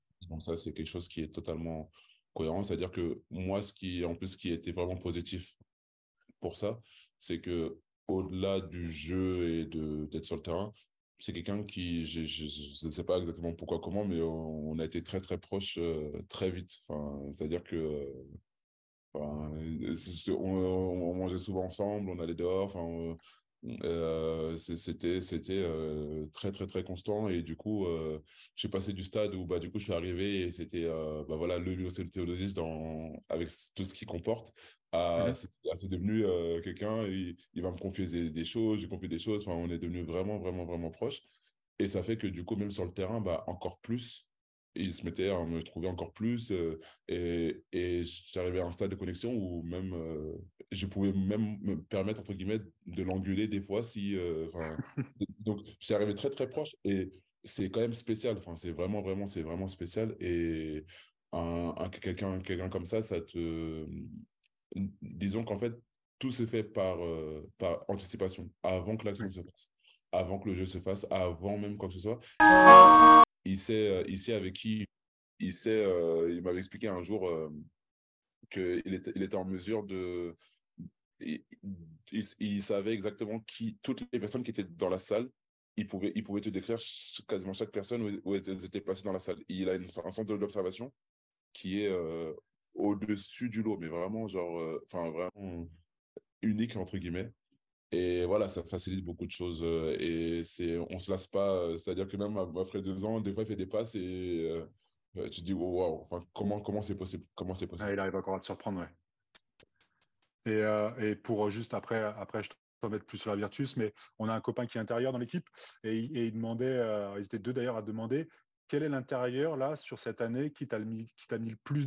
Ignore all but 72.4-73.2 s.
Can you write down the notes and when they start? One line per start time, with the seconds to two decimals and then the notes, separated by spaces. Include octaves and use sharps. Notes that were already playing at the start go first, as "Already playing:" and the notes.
Already playing: D#4 G#5
72.49 F#3
72.66 A#3 C#6
72.83 D#4
73.00 A#3